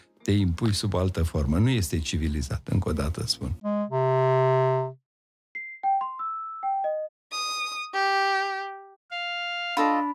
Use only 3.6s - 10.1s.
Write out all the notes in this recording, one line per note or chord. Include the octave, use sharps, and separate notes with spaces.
G#3
C3
C7
G5
C6
E6
G5
D#5
D#6
G4
F5
D4 F4 A4 D#5 B5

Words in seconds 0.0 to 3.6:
te impui sub o altă formă. Nu este civilizat, încă o dată spun.